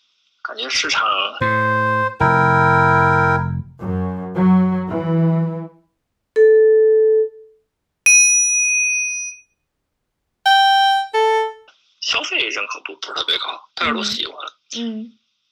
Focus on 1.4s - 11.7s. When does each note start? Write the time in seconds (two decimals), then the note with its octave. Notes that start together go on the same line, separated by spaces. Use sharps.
1.41 A2 C5
2.20 F1 E4 A#4 G5
3.78 F#2
4.35 F#3
4.88 E3
6.36 A4
8.06 D#7
10.46 G5
11.14 A4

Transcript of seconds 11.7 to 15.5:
消费认可度不是特别高，大家都喜欢。嗯。